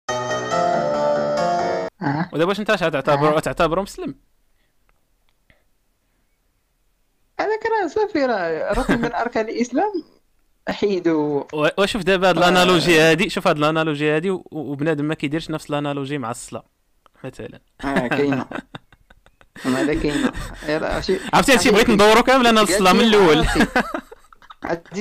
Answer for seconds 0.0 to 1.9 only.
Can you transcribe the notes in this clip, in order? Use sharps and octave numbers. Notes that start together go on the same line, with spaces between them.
B2 D#5
B1 D#5
F3 E5
D2
D3
D2
F3 C#5
F#2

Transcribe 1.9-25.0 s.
آه. ودابا واش أنت تعتبر آه. تعتبره مسلم. هذاك راه صافي راه ركن من أركان الإسلام حيدو. و- وشوف دابا هاد ال analogie هادي شوف هاد ال analogie هادي وبنادم ما كيديرش نفس ال analogie مع الصلاة مثلا. آه كاينة. هذا كاينة. عرفتي عرفتي هادشي بغيت ندورو كامل؟ أنا الصلاة من الأول. عاد